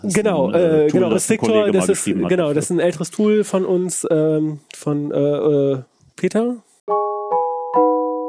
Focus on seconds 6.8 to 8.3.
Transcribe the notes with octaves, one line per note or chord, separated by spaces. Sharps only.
G#4 D#5 G#5 C#6
B4 G#5 B5
D#4 B4 F#5 B5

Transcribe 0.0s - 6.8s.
Das Genau, äh, äh, Tool, genau, das ein Restrictor, Kollege das ist, genau, das ist ein älteres Tool von uns, ähm, von äh, äh, Peter.